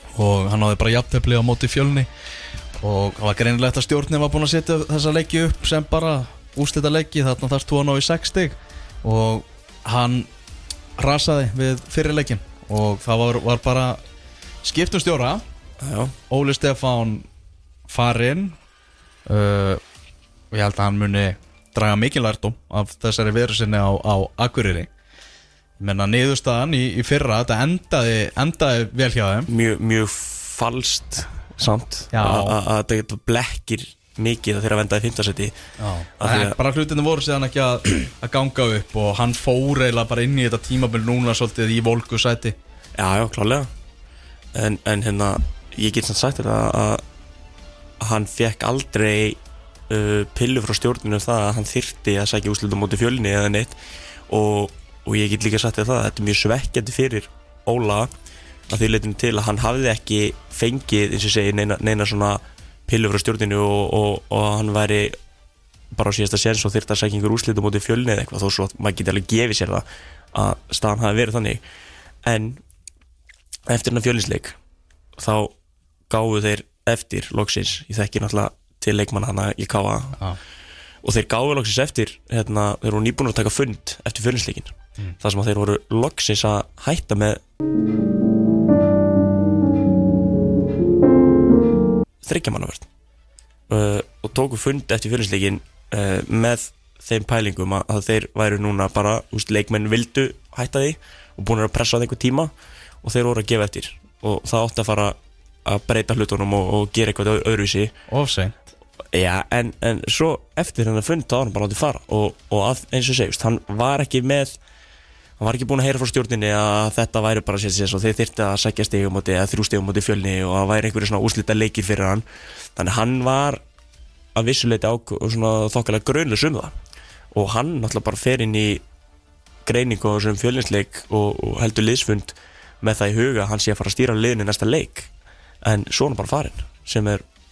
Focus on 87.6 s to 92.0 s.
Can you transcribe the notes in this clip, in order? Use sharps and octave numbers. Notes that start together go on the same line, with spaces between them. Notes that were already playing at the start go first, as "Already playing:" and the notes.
Already playing: C#3 D#4
A2
G3
A2
E3
G2 D4
G3
G2
D#3
D2 C#4
F#3
D2
C#3
D2
F3
D2 C4
C#3
D#2 A#3
F#3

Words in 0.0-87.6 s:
og hann náði bara jafntefli á móti fjölni. Og það var greinilegt að stjórnin var búin að setja þessa leiki upp sem bara úslitaleiki þarna þarf þú að ná í 6 stig. Og hann rasaði við fyrirleikin og það var, var bara skiptum stjóra. Óli Stefán farinn. Uh, og ég held að hann muni draga mikið lærdóm af þessari veru sinni á, á Akureyri. Menna niðurstaðan í, í fyrra þetta endaði, endaði vel hjá þeim. Mjög, mjög falskt samt að þetta blekkir mikið þegar vendaði Það er að- bara hlutinu voru síðan ekki að, að ganga upp og hann fór eiginlega bara inn í þetta tímabil núna svolítið í volku sæti. Já, já, klálega. En, en hérna, ég get samt sagt þetta að, að hann fekk aldrei uh, pillu frá stjórninu um það að hann þyrti að sækja úslutum móti fjölni eða neitt. Og, og ég get líka sagt þetta að þetta er mjög svekkjandi fyrir Óla að því leitinu til að hann hafði ekki fengið, eins og segi, neina, neina svona pillu frá stjórninu og, og, og hann væri bara á síðasta séns og þyrta að sækja einhver úslitum móti fjölni eða eitthvað þó svo að maður geti alveg gefið sér það að staðan hafi verið þannig. En eftir hennar fjölinsleik þá gáðu þeir eftir loksins, ég þekki náttúrulega til leikmanna hana í Káa Já. og þeir gáðu loksins eftir hérna, þeir voru nýbúin að taka fund eftir fjölinsleikin þar sem að þeir voru loksins að hætta með